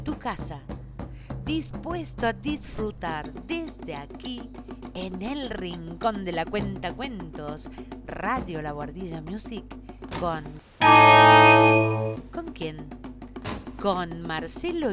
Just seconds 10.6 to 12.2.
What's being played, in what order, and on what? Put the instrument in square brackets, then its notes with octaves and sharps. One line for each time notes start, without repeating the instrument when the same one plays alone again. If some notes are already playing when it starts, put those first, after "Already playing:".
[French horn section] A2 [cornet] D#4 [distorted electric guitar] G#5 [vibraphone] A5 D6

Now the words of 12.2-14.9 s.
¿con quién? Con Marcelo